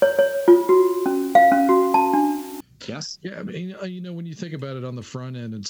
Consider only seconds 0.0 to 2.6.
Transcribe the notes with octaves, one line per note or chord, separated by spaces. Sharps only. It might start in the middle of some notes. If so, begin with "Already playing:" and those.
C#5
C#5
F4
F#4
C#4
F5
C#4
F#4
A5
D4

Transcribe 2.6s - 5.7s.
Yes? Yeah, I mean, you know- when you think about it on the front end, it's